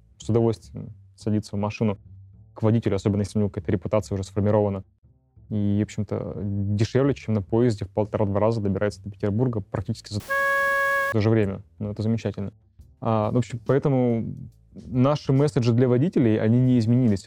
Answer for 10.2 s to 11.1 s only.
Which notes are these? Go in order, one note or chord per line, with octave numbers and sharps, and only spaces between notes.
C#5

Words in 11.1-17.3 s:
то же время. Ну, это замечательно. А, в общем, поэтому наши месседжи для водителей, они не изменились.